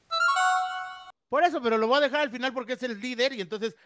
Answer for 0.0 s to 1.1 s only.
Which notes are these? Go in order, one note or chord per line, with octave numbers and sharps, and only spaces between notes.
E5
F6
C#6
F#5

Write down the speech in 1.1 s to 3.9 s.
Por eso, pero lo voy a dejar al final porque es el líder y entonces